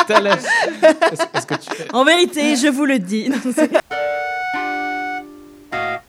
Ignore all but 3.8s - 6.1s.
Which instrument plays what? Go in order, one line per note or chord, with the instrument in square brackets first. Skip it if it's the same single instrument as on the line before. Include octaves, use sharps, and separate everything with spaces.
[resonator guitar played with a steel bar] A4 A#4 D5 [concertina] F#5
[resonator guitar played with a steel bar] D4 F4 G4
[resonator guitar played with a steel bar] A2 A#3 F#4 [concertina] D#5 F5